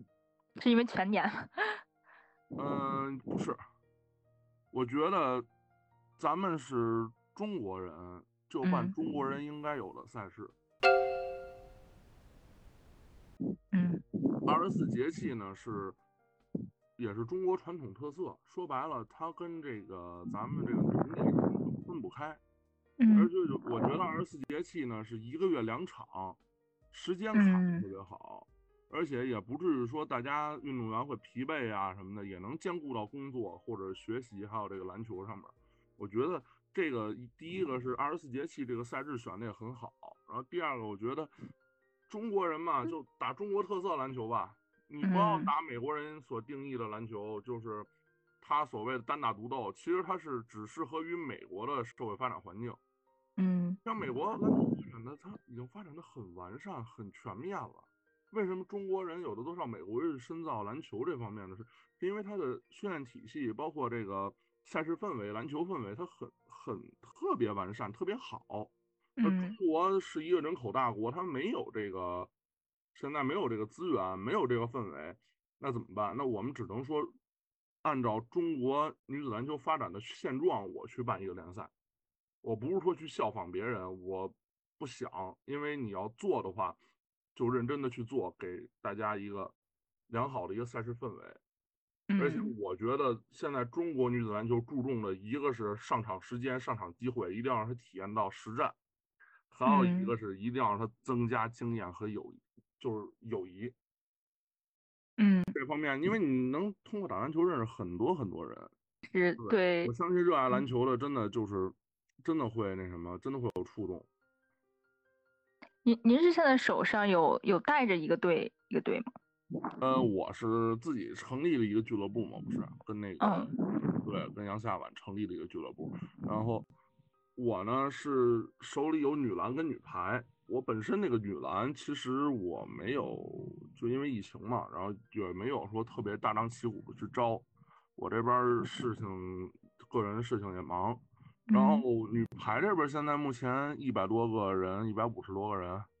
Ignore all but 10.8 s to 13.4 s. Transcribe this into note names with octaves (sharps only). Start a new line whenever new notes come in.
G4 C5 F5 F#5 F6 E7